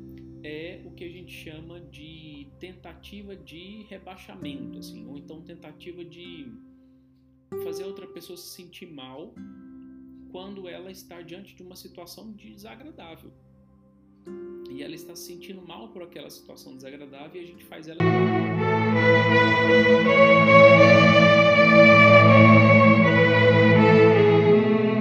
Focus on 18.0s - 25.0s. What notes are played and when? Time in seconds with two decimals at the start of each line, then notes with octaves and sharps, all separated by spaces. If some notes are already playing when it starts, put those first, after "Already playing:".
Already playing: A2 E3 F#4
18.57 A2 E3 A4
18.95 B4
19.32 B4
19.69 B4
20.06 A2 E3 C#5
20.44 C#5
20.80 D5
21.54 A2 E3 D5
22.28 C#5
23.03 A2 E3 B4
23.77 A4
24.14 G#4
24.51 B2 A3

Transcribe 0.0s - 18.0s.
é o que a gente chama de tentativa de rebaixamento, assim, ou então tentativa de fazer outra pessoa se sentir mal quando ela está diante de uma situação desagradável. E ela está se sentindo mal por aquela situação desagradável e a gente faz ela